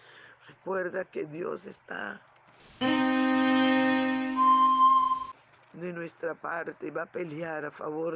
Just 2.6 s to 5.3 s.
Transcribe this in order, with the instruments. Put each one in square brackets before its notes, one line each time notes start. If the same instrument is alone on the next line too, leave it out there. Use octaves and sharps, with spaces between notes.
[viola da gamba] C4 D#4
[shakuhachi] C6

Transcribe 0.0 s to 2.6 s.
Recuerda que Dios está